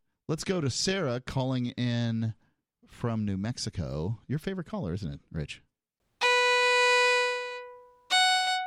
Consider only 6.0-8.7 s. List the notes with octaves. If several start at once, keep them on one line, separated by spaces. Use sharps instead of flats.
B4
F#5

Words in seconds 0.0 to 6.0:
Let's go to Sarah calling in from New Mexico. Your favorite caller, isn't it, Rich?